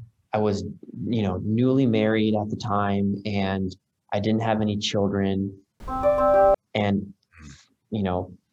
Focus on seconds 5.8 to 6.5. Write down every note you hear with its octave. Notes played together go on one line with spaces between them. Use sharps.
C4
D5
C4
G4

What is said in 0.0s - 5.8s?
I was you know newly married at the time, and I didn't have any children,